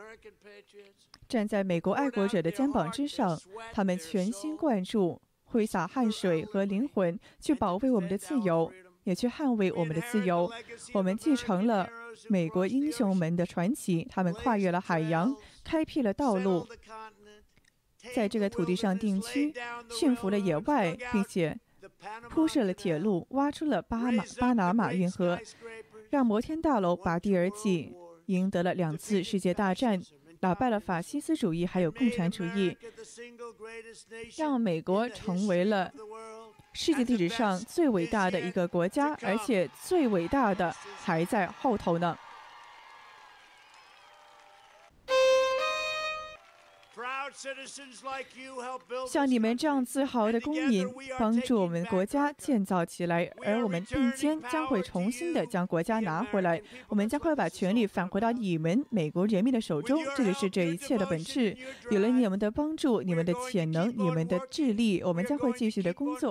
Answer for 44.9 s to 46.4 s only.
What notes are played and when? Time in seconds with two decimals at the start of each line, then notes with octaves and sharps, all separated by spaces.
45.09 C5
45.60 D#5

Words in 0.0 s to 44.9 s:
站在美国爱国者的肩膀之上，他们全心贯注、挥洒汗水和灵魂去保卫我们的自由，也去捍卫我们的自由。我们继承了美国英雄们的传奇，他们跨越了海洋，开辟了道路。在这个土地上定居，驯服了野外，并且铺设了铁路，挖出了巴马巴拿马运河，让摩天大楼拔地而起，赢得了两次世界大战，打败了法西斯主义还有共产主义，让美国成为了世界地址上最伟大的一个国家，而且最伟大的还在后头呢。